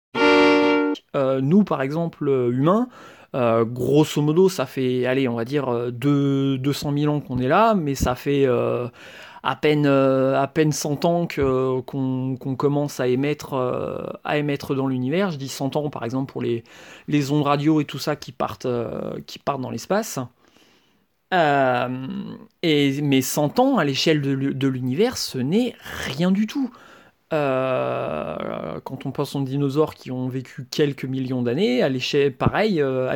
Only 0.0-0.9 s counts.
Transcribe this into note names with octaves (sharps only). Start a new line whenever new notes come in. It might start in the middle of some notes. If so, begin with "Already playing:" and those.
D4 F#4 A#4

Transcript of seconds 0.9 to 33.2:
Euh, nous, par exemple, humains, euh, grosso modo, ça fait, allez, on va dire 200 000 ans qu'on est là, mais ça fait à peine, euh, à peine 100 ans qu'on commence à émettre, euh, à émettre dans l'univers. Je dis 100 ans par exemple pour les, les ondes radio et tout ça qui partent, euh, qui partent dans l'espace. et, mais 100 ans à l'échelle de, l'univers, ce n'est rien du tout. Quand on pense aux dinosaures qui ont vécu quelques millions d'années, à l'échelle, pareil, à